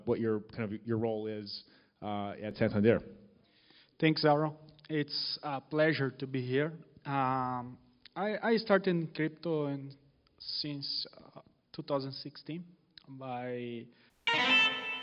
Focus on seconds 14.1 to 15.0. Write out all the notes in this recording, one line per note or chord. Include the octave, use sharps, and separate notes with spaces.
A#4
D#4
B3
C4
A4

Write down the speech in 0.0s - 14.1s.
what your kind of your role is uh, at Santander? Thanks, Aaron. It's a pleasure to be here. Um, I, I, started in crypto in, since uh, 2016 by